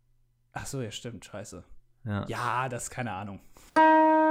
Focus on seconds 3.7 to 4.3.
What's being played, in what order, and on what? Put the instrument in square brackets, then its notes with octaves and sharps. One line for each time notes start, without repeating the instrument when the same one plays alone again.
[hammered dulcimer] D#4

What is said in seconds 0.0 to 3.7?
Ach so, ja, stimmt, scheiße. Ja. Ja, das ist keine Ahnung.